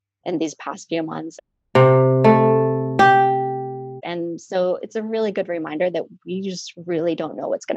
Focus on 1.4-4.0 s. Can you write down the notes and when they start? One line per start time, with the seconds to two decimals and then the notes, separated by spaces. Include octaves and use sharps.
1.75 C3
2.24 A3
2.99 G4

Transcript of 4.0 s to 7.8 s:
And so it's a really good reminder that we just really don't know what's going